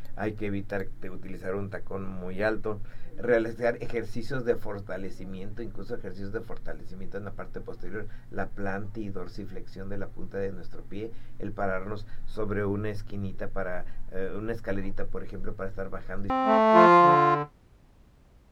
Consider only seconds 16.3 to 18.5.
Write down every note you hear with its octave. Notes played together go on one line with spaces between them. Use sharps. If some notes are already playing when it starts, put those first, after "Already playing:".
Already playing: C4
A3
F3 F4
D3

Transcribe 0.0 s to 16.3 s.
hay que evitar utilizar un tacón muy alto, realizar ejercicios de fortalecimiento, incluso ejercicios de fortalecimiento en la parte posterior, la planta y dorsiflexión de la punta de nuestro pie, el pararnos sobre una esquinita para, eh, una escalerita, por ejemplo, para estar bajando y